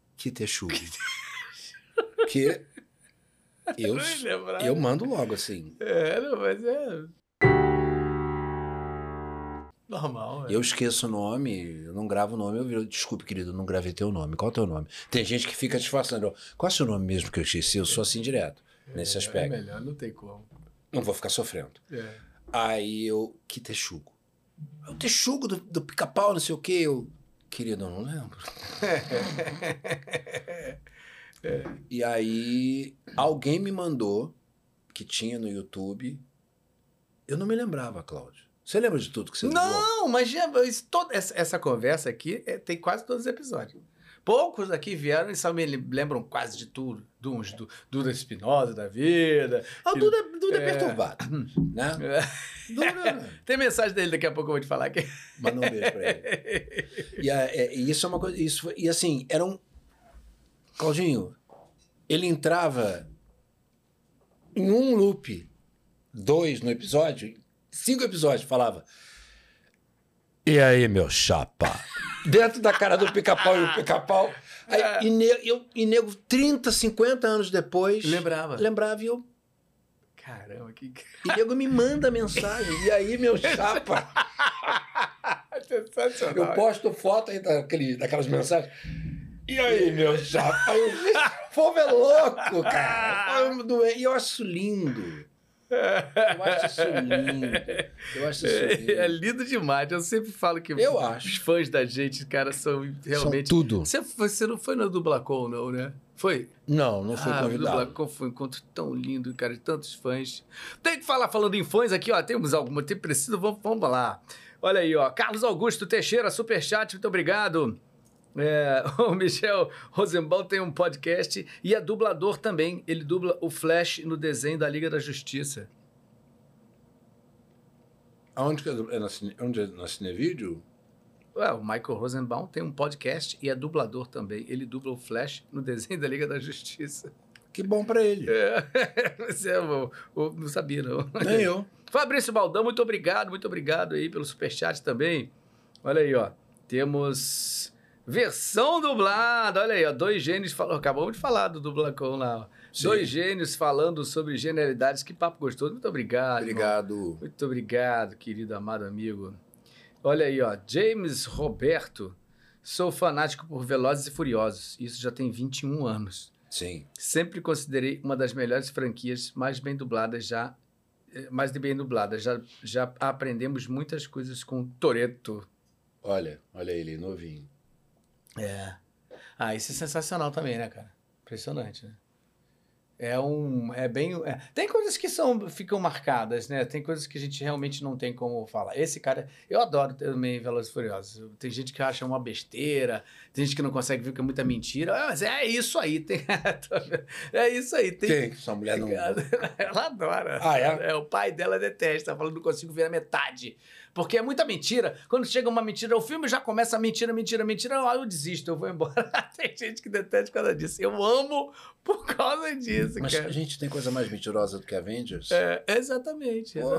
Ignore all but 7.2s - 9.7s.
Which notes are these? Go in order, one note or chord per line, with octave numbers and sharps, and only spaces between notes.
D2 F#4 G4 B6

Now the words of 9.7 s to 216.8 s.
normal. é. Eu esqueço o nome, eu não gravo o nome, eu viro, desculpe, querido, eu não gravei teu nome. Qual é o teu nome? Tem gente que fica disfarçando. Qual é o seu nome mesmo que eu esqueci? Eu sou assim direto, nesse É aspecto. melhor, não tem como. Não vou ficar sofrendo. É. Aí eu, que texugo? É o texugo do, do pica-pau, não sei o quê. Eu, querido, eu não lembro. E aí alguém me mandou, que tinha no YouTube. Eu não me lembrava, Cláudio. Você lembra de tudo que você? Não, mas já, toda essa, essa conversa aqui é, tem quase todos os episódios. Poucos aqui vieram e só me lembram quase de tudo. Do, do Duda Espinosa da vida. Ah, o Duda, Duda é É. perturbado, né? É. Duda, Tem mensagem dele daqui a pouco eu vou te falar aqui. manda um beijo pra ele. E, a- é, e isso é uma coisa. Isso, foi- e assim, era um. Claudinho, ele entrava em um loop, dois no episódio, cinco episódios, falava. E aí, meu chapa? Dentro da cara do pica-pau e o pica-pau. Aí, e, ne- eu, e nego, 30, 50 anos depois. Lembrava. Lembrava e eu. Caramba, que. E nego me manda mensagem. E aí, meu chapa? Sensacional. Eu posto foto aí daquele, daquelas mensagens. E aí, meu chapa? O povo é louco, cara. É. E eu acho lindo. Eu acho isso lindo. Eu acho isso lindo. É lindo demais. Eu sempre falo que Eu acho. os fãs da gente, cara, são realmente. São tudo. Você, você não foi no Dublacon, não, né? Foi? Não, não fui ah, convidado. Dublacon foi um encontro tão lindo, cara, de tantos fãs. Tem que falar, falando em fãs aqui, ó, temos alguma, tem preciso, vamos, vamos lá. Olha aí, ó, Carlos Augusto Teixeira, superchat, muito obrigado. É, o Michel Rosenbaum tem um podcast e é dublador também. Ele dubla o Flash no desenho da Liga da Justiça. Aonde que é, é na, cine, onde é na Cinevídeo? Ué, o Michael Rosenbaum tem um podcast e é dublador também. Ele dubla o Flash no desenho da Liga da Justiça. Que bom pra ele. É, você é, o- o- não sabia, não. Nem eu. Fabrício Baldão, muito obrigado, muito obrigado aí pelo superchat também. Olha aí, ó. Temos versão dublada. Olha aí, ó. Dois gênios falando. Acabamos de falar do dublacão lá. Sim. Dois gênios falando sobre genialidades. Que papo gostoso. Muito obrigado. irmão. Obrigado. Muito obrigado, querido amado amigo. Olha aí, ó. James Roberto. Sou fanático por Velozes e Furiosos. Isso já tem 21 anos. Sim. Sempre considerei uma das melhores franquias, mais bem dubladas já, eh, mais de bem dubladas. Já, já aprendemos muitas coisas com Toreto. Olha, olha ele, novinho. É. Ah, isso é sensacional também, né, cara? Impressionante, né? É um. É bem. é- tem coisas que são, ficam marcadas, né? Tem coisas que a gente realmente não tem como falar. Esse cara. Eu adoro também Velozes e Furiosos. Tem gente que acha uma besteira, tem gente que não consegue ver que é muita mentira. Ah, Mas é isso aí. Tem, é isso aí. Tem, Quem? Sua mulher não. Ela adora. Ah, é? O pai dela detesta, falando não consigo ver a metade. Porque é muita mentira. Quando chega uma mentira, o filme já começa mentira, mentira, mentira. Aí eu desisto, eu vou embora. Tem gente que detesta por causa disso. Eu amo por causa disso, Mas cara. a gente tem coisa mais mentirosa do que Avengers? É, exatamente, Porra.